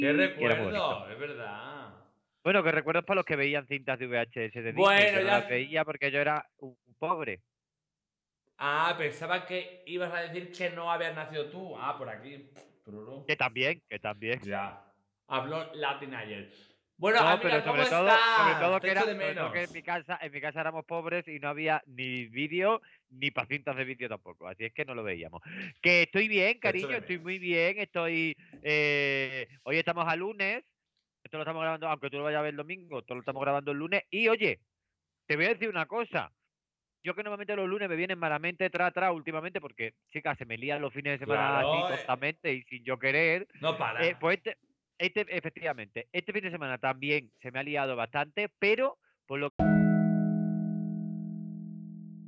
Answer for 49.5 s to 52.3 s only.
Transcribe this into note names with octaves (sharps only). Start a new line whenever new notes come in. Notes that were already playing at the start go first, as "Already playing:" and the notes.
E3 G#3 D#4 E5 F#5